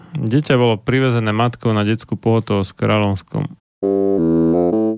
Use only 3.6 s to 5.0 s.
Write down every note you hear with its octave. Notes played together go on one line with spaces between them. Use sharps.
G2
E2
F2
A2